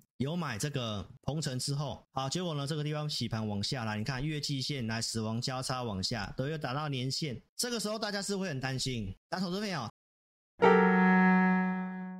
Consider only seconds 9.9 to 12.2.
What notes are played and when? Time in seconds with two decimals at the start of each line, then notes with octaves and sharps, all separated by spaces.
10.62 F#3 G4 A4 A#4